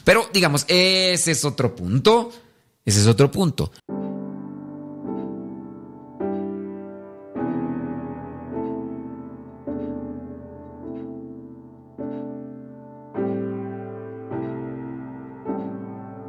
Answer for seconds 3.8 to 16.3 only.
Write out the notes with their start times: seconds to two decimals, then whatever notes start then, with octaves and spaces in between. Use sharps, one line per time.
3.89 G1 G2 G3 C4 A4
5.04 E2 C3 G3 E4 A4
6.20 G2 G3 E4 G4
7.35 E1 E2 C3 E3
8.52 C3 A3 E4 A4
9.67 E1 E2 C3 A3 D4
10.83 C3 A3 E4
11.98 C3 A3 D4
13.14 A2 G3 C4 G4
14.31 C2 C3 A3 E4 G4
15.45 A1 A2 G3 C4 A4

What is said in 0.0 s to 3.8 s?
Pero digamos, ese es otro punto. Ese es otro punto.